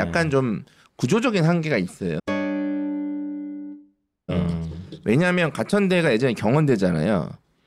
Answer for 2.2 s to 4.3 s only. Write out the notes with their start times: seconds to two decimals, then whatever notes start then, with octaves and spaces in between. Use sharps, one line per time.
2.27 G3 D4 C#5 D#5